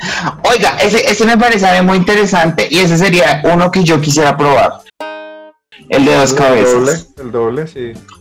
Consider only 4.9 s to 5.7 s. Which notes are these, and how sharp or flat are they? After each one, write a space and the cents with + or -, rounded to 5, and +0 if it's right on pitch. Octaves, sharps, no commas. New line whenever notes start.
G#3 +0 D#4 +0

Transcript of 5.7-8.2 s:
el de dos El doble, cabezas. el doble, sí.